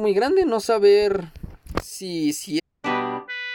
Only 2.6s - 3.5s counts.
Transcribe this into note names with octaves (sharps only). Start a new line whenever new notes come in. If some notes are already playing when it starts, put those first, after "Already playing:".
B2 G3 B3 D4 B4
B4